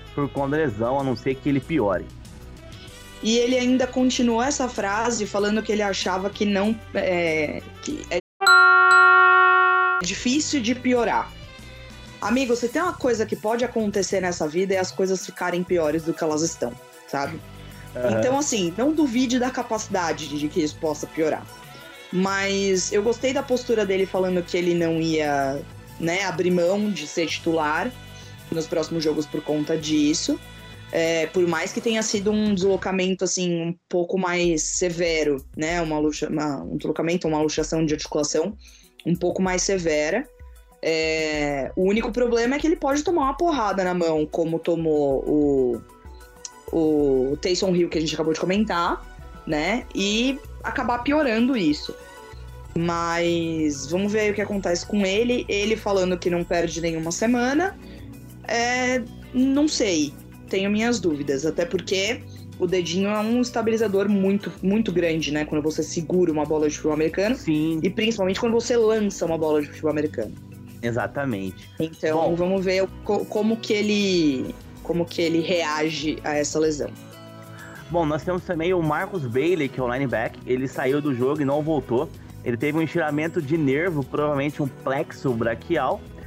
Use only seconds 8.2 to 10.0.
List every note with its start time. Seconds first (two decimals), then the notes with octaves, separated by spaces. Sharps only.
8.41 G4
8.46 F#4 F6
8.91 F6